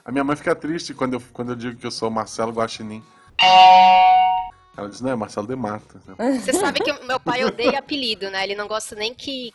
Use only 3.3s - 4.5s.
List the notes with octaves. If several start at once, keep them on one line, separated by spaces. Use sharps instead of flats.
F#5 A#5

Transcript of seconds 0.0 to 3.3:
A minha mãe fica triste quando eu, quando eu digo que eu sou Marcelo Guaxinim.